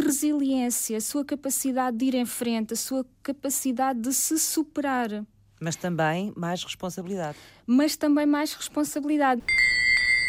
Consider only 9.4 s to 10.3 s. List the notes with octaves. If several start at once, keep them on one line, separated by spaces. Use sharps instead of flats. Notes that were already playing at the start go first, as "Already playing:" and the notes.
C7
B6
C7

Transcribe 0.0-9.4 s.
resiliência, a sua capacidade de ir em frente, a sua capacidade de se superar. Mas também mais responsabilidade. Mas também mais responsabilidade.